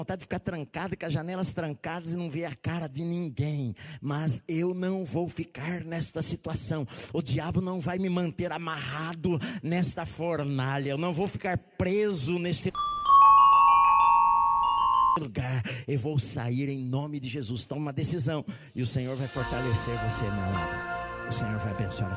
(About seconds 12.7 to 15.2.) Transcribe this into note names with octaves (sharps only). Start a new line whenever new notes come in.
D6
C#6
A5
B5
A#5
G#5
A5
A#5
B5
C6
C6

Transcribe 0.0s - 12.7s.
vontade de ficar trancado, com as janelas trancadas e não ver a cara de ninguém. Mas eu não vou ficar nesta situação. O diabo não vai me manter amarrado nesta fornalha. Eu não vou ficar preso neste